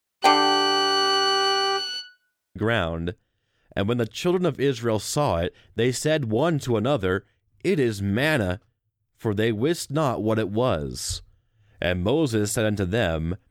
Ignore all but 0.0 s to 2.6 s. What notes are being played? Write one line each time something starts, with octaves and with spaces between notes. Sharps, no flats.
D3 G4 G5 F#6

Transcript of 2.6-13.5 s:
ground. And when the children of Israel saw it, they said one to another, It is manna, for they wist not what it was. And Moses said unto them,